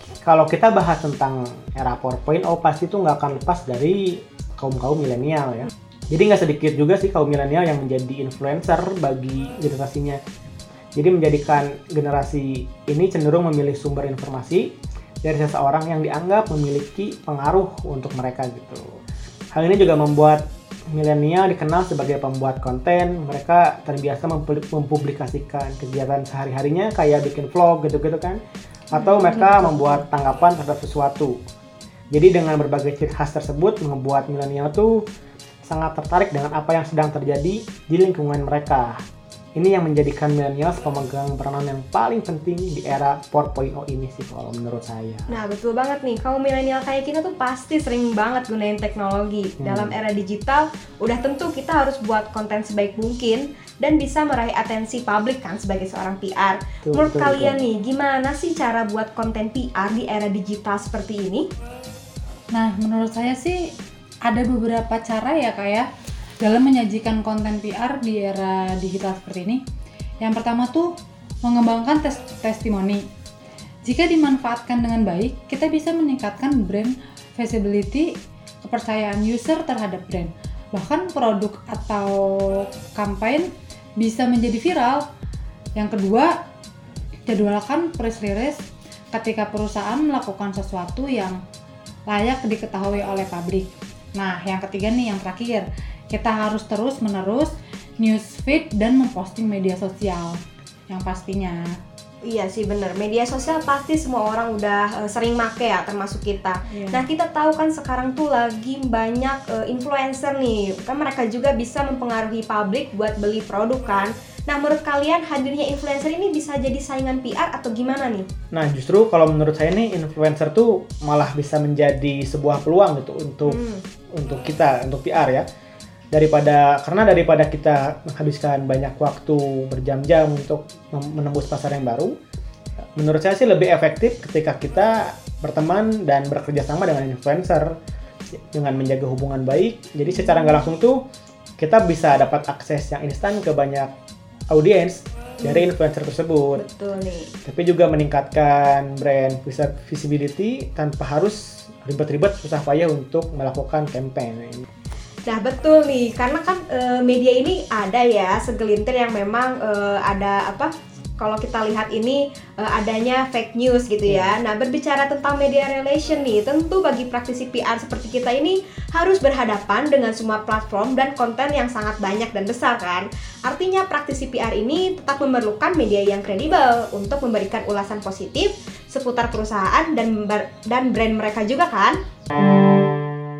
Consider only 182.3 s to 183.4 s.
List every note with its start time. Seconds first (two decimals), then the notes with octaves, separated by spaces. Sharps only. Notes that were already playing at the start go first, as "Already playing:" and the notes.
Already playing: D3
182.38 G3